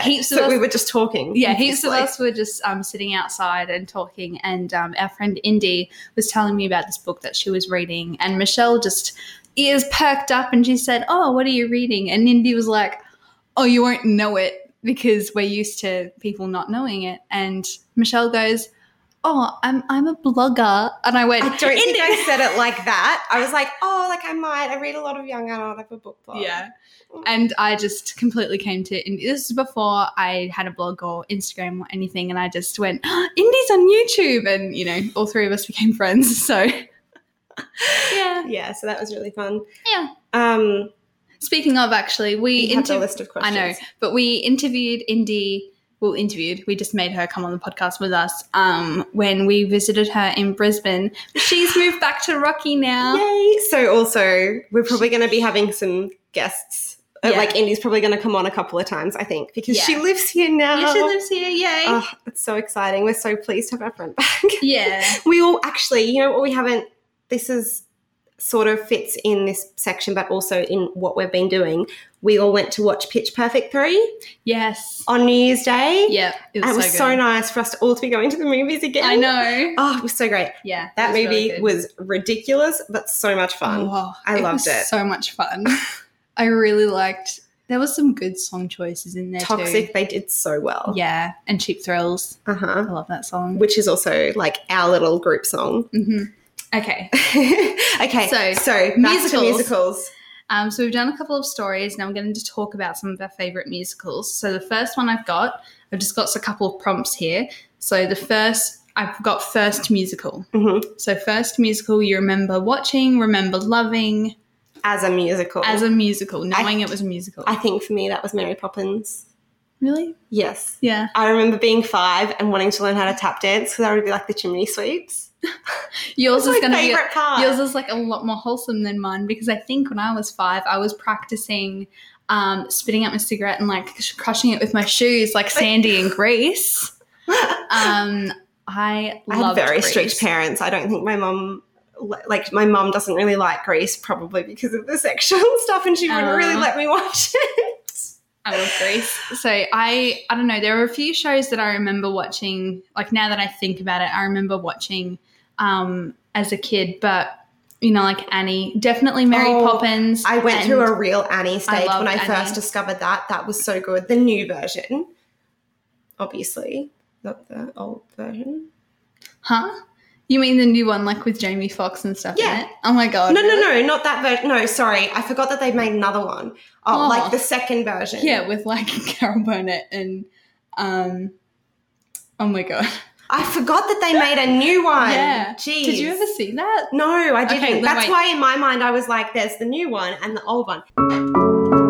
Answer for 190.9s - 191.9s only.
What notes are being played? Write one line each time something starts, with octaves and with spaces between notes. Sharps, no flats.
C#3 C#6 E6
F#3 A3 B5 D6
C#3 C#6 E6